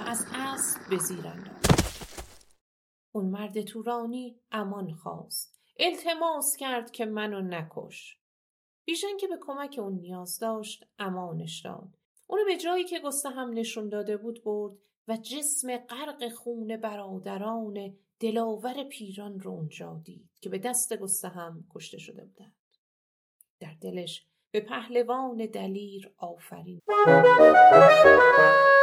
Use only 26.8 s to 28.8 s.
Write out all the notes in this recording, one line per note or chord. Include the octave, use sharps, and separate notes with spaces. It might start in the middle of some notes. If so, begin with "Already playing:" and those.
G#4
C#3 E3 B4
B4
D#2 D#5
F#5
C#3 E3 E5
C#5
D#5
D#2 C#5
B4
C#5
D#3 F#3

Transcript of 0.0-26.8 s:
از اسب به زیر انداخت. اون مرد تورانی امان خواست. التماس کرد که منو نکش. بیژن که به کمک اون نیاز داشت امانش داد اونو به جایی که گسته هم نشون داده بود برد و جسم غرق خون برادران دلاور پیران رو اونجا دید که به دست گسته هم کشته شده بودند. در دلش به پهلوان دلیر آفرین